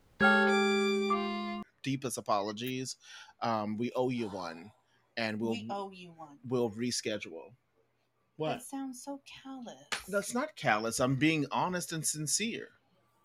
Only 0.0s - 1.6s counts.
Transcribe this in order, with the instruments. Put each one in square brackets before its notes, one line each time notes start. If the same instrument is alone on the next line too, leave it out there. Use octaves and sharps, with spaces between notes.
[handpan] G#3 [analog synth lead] G4 [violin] A4 C#5 [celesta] G5 F6 G#6
[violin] D6
[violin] F4 [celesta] D6